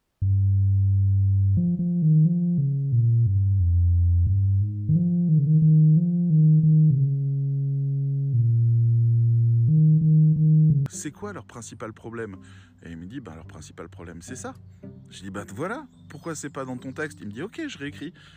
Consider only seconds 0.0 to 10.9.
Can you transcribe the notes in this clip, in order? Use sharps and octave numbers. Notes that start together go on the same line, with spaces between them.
G2
F3
F3
D#3
F3
C#3
A#2
G2
F2
G2
G#2
D#3
F3
D#3
C#3
D#3
D#3
F3
D#3
D#3
C3
C#3
A#2
D#3
D#3
D#3
C#3